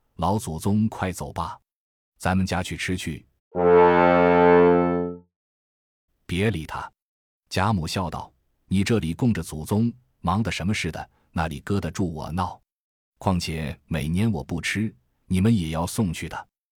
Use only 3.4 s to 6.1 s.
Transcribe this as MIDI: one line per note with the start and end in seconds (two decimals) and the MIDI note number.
3.55 5.14 41
3.55 5.14 69